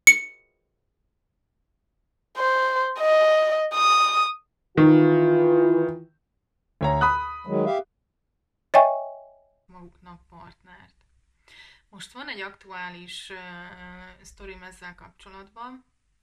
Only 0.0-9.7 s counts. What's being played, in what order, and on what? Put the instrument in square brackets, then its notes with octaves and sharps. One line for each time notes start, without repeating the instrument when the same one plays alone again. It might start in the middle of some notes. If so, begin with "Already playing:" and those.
[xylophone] C#7
[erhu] C5
D#5
D#6
[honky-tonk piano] D#3 [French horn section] E3 F4
[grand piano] D2 C#5 A#5
B5 D#6 F#6
[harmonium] D#3 F#3 G#3
G4 E5 F5
[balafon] C#5 D#5 E5 G5 G#5 C#6